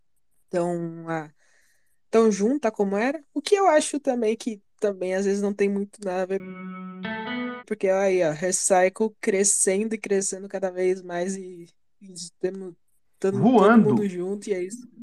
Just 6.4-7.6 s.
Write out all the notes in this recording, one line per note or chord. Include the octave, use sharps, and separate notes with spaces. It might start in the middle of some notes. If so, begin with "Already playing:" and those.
Already playing: F#3
A3
B3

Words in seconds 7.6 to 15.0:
porque aí, ó, Recycle crescendo e crescendo cada vez mais e, e temos, todo mundo Voando. junto, e é isso,